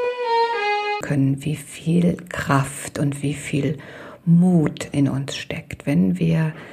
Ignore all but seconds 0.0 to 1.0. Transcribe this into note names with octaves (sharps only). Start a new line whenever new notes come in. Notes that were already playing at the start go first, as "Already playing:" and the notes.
Already playing: B4
A#4
G#4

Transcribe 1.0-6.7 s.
können, wie viel Kraft und wie viel Mut in uns steckt, wenn wir